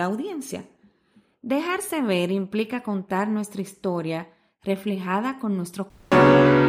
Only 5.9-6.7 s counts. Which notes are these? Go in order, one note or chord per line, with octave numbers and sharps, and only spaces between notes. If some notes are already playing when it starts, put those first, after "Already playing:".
D2 C#3 F#3 B3 D4 C#5
B4